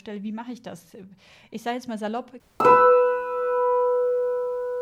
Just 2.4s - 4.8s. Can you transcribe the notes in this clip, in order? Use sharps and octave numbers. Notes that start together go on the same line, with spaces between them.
B4 E6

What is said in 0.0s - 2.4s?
stelle, wie mache ich das? Ich sage jetzt mal salopp,